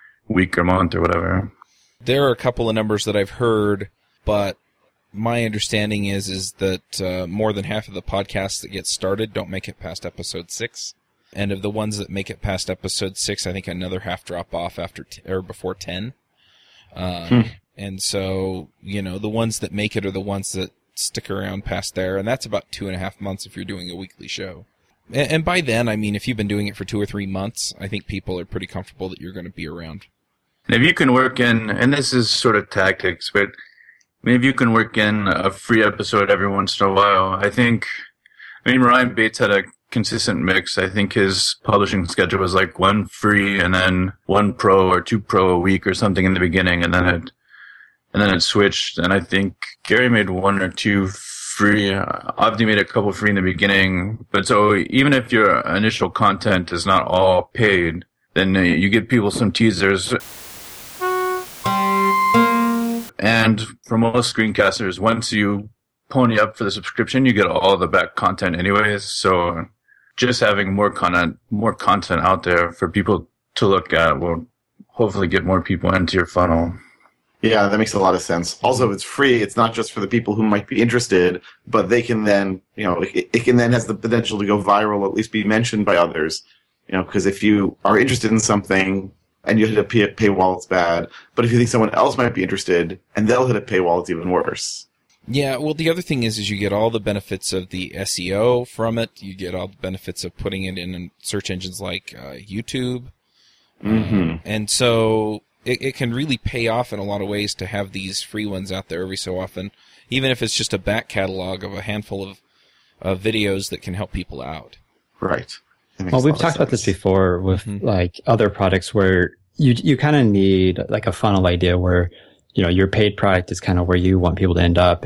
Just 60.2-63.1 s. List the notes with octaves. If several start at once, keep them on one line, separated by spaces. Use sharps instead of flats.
F#4
G3 C6
A#3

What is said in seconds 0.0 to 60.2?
week or month or whatever. There are a couple of numbers that I've heard, but my understanding is is that uh, more than half of the podcasts that get started don't make it past episode six, and of the ones that make it past episode six, I think another half drop off after t- or before ten. Uh, hmm. And so, you know, the ones that make it are the ones that stick around past there, and that's about two and a half months if you're doing a weekly show. And by then, I mean, if you've been doing it for two or three months, I think people are pretty comfortable that you're going to be around. And if you can work in, and this is sort of tactics, but I mean, if you can work in a free episode every once in a while, I think, I mean, Ryan Bates had a consistent mix. I think his publishing schedule was like one free and then one pro or two pro a week or something in the beginning, and then it and then it switched. And I think Gary made one or two free. I've made a couple free in the beginning, but so even if your initial content is not all paid, then you get people some teasers.